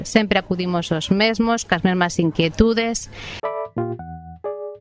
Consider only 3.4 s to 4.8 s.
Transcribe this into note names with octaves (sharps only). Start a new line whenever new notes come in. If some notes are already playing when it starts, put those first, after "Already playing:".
A4 D5 E5 B5 D6
A#2 F4 G4
E2 F#5
G#4 D5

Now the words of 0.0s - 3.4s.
sempre acudimos os mesmos, cas mesmas inquietudes,